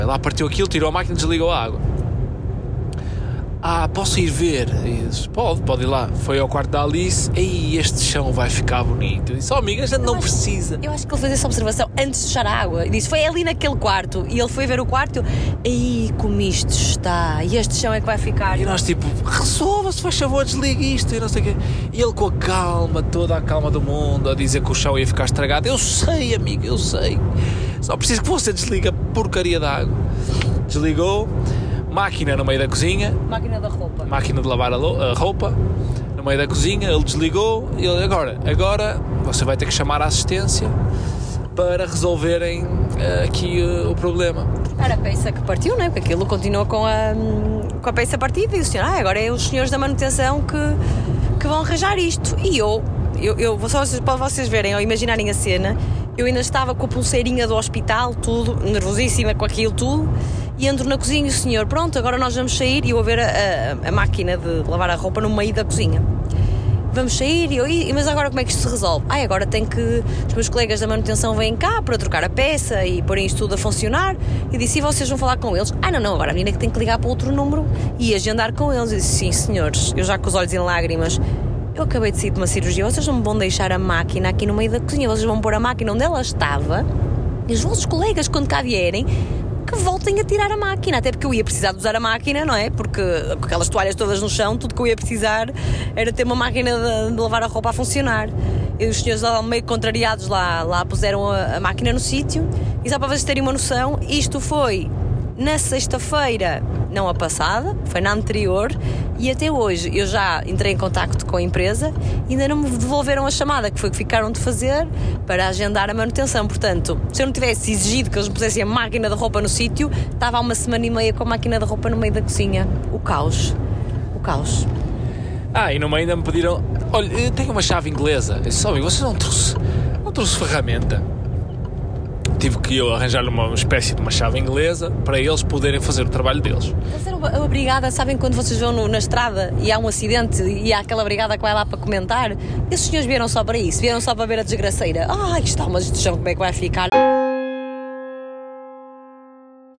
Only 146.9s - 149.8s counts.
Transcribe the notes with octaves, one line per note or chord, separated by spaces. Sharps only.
C4 G#5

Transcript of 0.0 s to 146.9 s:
Lá partiu aquilo, tirou a máquina e desligou a água. Ah, posso ir ver? disse, pode, pode ir lá. Foi ao quarto da Alice. Ei, este chão vai ficar bonito. Eu disse, oh amiga, a gente não acho, precisa. Eu acho que ele fez essa observação antes de fechar a água. E disse, foi ali naquele quarto. E ele foi ver o quarto. Ei, como isto está. E este chão é que vai ficar. E nós tipo, resolva-se, faz favor, desligue isto. E não sei o quê. E ele com a calma, toda a calma do mundo, a dizer que o chão ia ficar estragado. Eu sei, amigo, eu sei. Só preciso que você desligue a porcaria da água. Desligou máquina no meio da cozinha. Máquina da roupa. Máquina de lavar a, roupa no meio da cozinha. Ele desligou e ele, agora, agora você vai ter que chamar a assistência para resolverem uh, aqui uh, o problema. Era a peça que partiu, não é? Porque aquilo continua com a, com a peça partida e o senhor, ah, agora é os senhores da manutenção que, que vão arranjar isto. E eu, eu, eu só para vocês verem ou imaginarem a cena, eu ainda estava com a pulseirinha do hospital, tudo, nervosíssima com aquilo tudo e entro na cozinha e o senhor, pronto, agora nós vamos sair e eu vou ver a, a, a, máquina de lavar a roupa no meio da cozinha. Vamos sair e eu, mas agora como é que isto se resolve? Ai, agora tem que. Os meus colegas da manutenção vêm cá para trocar a peça e porem isto tudo a funcionar. E disse: e vocês vão falar com eles? Ah, não, não, agora a menina que tem que ligar para outro número e agendar com eles. Eu disse: sim, senhores, eu já com os olhos em lágrimas. Eu acabei de sair de uma cirurgia, vocês não me vão deixar a máquina aqui no meio da cozinha, vocês vão pôr a máquina onde ela estava e os vossos colegas, quando cá vierem, que voltem a tirar a máquina, até porque eu ia precisar de usar a máquina, não é? Porque com aquelas toalhas todas no chão, tudo que eu ia precisar era ter uma máquina de, de lavar a roupa a funcionar. E os senhores lá meio contrariados lá, lá puseram a, a máquina no sítio e só para vocês terem uma noção, isto foi na sexta-feira, não a passada, foi na anterior, e até hoje eu já entrei em contacto com a empresa e ainda não me devolveram a chamada, que foi que ficaram de fazer para agendar a manutenção. Portanto, se eu não tivesse exigido que eles me pusessem a máquina de roupa no sítio, estava há uma semana e meia com a máquina de roupa no meio da cozinha. O caos. O caos. Ah, e no meio ainda me pediram: olha, eu tenho uma chave inglesa. Eu disse: vocês não trouxe, não trouxe ferramenta? Tive que eu arranjar uma espécie de uma chave inglesa para eles poderem fazer o trabalho deles. Eles eram a brigada, sabem quando vocês vão no, na estrada e há um acidente e há aquela brigada que vai lá para comentar? Esses senhores vieram só para isso, vieram só para ver a desgraceira. Ai, está, mas este chão como é que vai ficar?